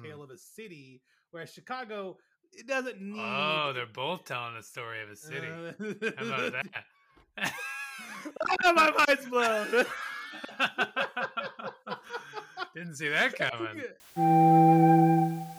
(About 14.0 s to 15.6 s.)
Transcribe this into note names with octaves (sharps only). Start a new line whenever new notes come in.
E3 G5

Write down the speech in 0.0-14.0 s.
tale of a city, whereas Chicago it doesn't need. Oh, they're both telling the story of a city. Uh, How about that? oh, my mind's blown. Didn't see that coming.